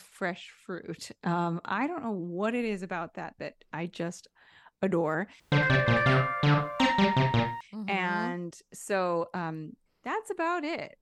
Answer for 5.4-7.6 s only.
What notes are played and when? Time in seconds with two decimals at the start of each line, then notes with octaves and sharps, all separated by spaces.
5.52 D3 C5
5.63 C5
5.70 C3 D5
5.86 A#2 C5
5.96 D5
6.06 C3 F5
6.43 D3
6.80 C4 A#5
6.98 G3
7.17 C3
7.34 A#2